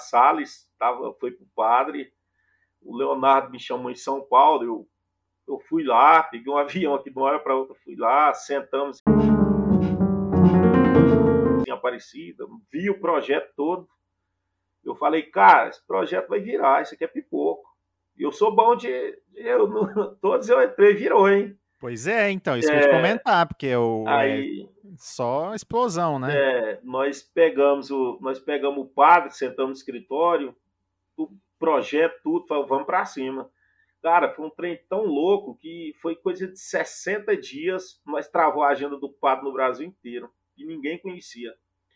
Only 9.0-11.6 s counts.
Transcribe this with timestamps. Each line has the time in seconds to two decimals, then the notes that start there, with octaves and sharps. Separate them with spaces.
9.07 D2 D3 G#3
9.17 A3
9.28 G#3
9.39 G3
9.69 G2 D#3 F#3
10.00 G3
10.32 F#2 D#3 F#3
10.42 F3
10.54 F#3
10.63 A#3
10.74 C4
10.84 C4
10.95 F2 C#3 E3 A#3
11.11 A3
11.26 A#3
11.45 C4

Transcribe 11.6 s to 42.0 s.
em Aparecida, vi o projeto todo. Eu falei, cara, esse projeto vai virar, isso aqui é pipoco. E eu sou bom de. Eu, todos eu entrei, virou, hein? Pois é, então, isso é, que eu ia te comentar, porque o, é aí, é só explosão, né? É, nós pegamos o, nós pegamos o padre, sentamos no escritório, o projeto, tudo, falamos, vamos para cima. Cara, foi um trem tão louco que foi coisa de 60 dias, nós travou a agenda do padre no Brasil inteiro, e ninguém conhecia.